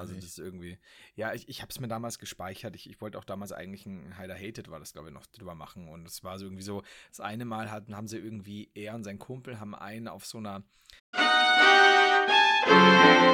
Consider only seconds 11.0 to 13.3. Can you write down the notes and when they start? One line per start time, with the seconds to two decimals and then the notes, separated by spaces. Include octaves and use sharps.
11.17 D#4 F#5
11.57 D#4 F#4 G4
12.29 G#5 A5
12.65 C#3 F#3 F4 A4 C5
12.95 D3 F3 C4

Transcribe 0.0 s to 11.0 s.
also nicht. das ist irgendwie. Ja, ich, ich habe es mir damals gespeichert. Ich, ich wollte auch damals eigentlich ein Hider Hated, war das, glaube ich, noch drüber machen. Und es war so irgendwie so, das eine Mal hatten, haben sie irgendwie, er und sein Kumpel haben einen auf so einer,